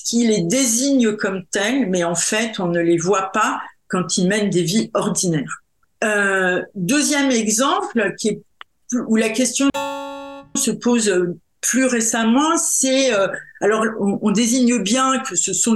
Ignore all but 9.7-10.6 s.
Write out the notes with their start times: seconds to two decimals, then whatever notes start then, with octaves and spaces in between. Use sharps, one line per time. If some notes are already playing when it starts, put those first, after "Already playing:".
9.74 C#4 A5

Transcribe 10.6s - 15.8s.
se pose plus récemment, c'est euh, alors on, on, désigne bien que ce sont